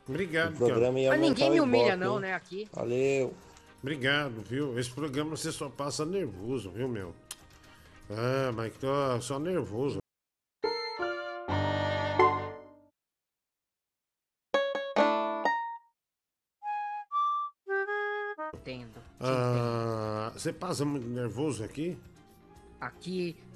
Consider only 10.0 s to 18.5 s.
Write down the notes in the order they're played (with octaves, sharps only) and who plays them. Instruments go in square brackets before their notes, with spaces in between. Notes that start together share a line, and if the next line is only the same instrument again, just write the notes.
[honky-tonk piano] A4 A#4 [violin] C7
[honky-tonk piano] F4 F6 [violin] D5
[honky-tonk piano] G1 A#5 [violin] D4 D#4
[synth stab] F#4 A4 C6
[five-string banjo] C#5
C#5
A3 D4 E4
A#5
[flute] G#5
D6
G4
G#4
D#4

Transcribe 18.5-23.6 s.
Entendo. Ah, você passa muito nervoso aqui? Aqui